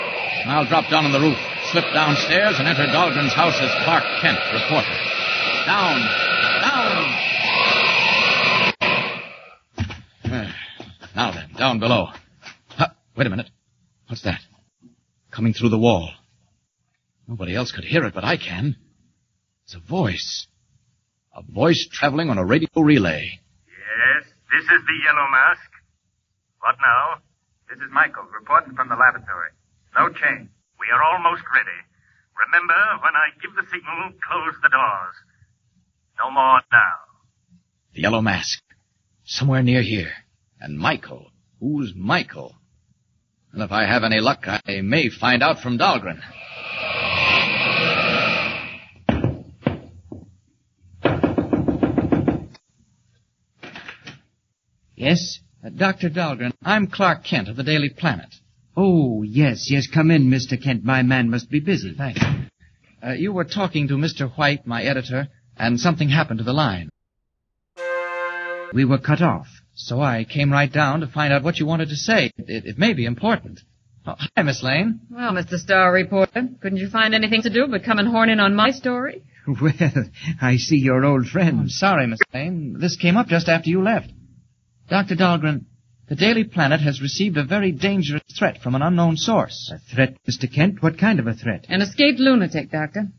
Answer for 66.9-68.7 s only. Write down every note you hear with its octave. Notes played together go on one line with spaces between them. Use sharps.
F3 C5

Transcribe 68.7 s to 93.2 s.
We were cut off. So I came right down to find out what you wanted to say. It, it may be important. Oh, hi, Miss Lane. Well, Mr. Star Reporter, couldn't you find anything to do but come and horn in on my story? Well, I see you're old I'm sorry, Miss Lane. This came up just after you left. Dr. Dahlgren, the Daily Planet has received a very dangerous threat from an unknown source. A threat, Mr. Kent? What kind of a threat? An escaped lunatic, Doctor.